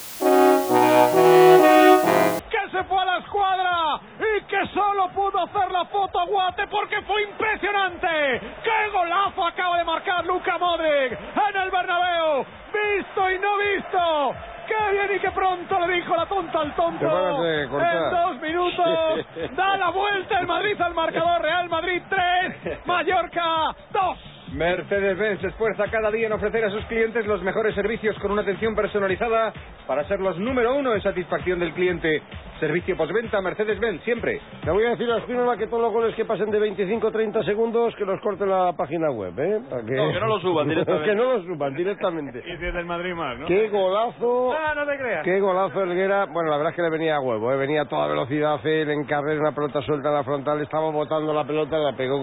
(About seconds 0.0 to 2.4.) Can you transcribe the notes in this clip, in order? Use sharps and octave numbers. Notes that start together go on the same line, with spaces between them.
C#4 D#4 F#4
B2 D#4
E3 F#4
D#4 F#4
G#2 C3 F3 E4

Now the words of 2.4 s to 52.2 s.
que se fue a la escuadra y que solo pudo hacer la foto a Guate porque fue impresionante. ¡Qué golazo acaba de marcar Luca Modric en el Bernabéu! Visto y no visto. ¡Qué bien y qué pronto le dijo la tonta al tonto! En dos minutos da la vuelta el Madrid al marcador Real Madrid 3, Mallorca 2. Mercedes-Benz se esfuerza cada día en ofrecer a sus clientes los mejores servicios con una atención personalizada para ser los número uno en satisfacción del cliente. Servicio postventa Mercedes-Benz, siempre. Le voy a decir a Spinola que todos los goles que pasen de 25 30 segundos que los corte la página web, ¿eh? Para que... No, que no lo suban directamente. que no lo suban directamente. Y si es del Madrid más, ¿no? ¡Qué golazo! Ah, no te creas. ¡Qué golazo Elguera! Bueno, la verdad es que le venía a huevo, ¿eh? venía a toda velocidad él en carrera, una pelota suelta en la frontal, estaba botando la pelota, la pegó